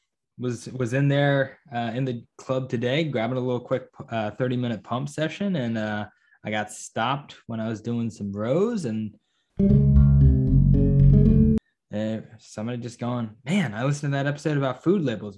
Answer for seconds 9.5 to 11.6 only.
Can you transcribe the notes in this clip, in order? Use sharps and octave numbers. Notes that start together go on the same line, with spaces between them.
G3
C#2 G#3
C#2
C3
F#1
C#3
F#1
G#3
D2 A3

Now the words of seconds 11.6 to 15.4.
uh, somebody just going, man, I listened to that episode about food labels.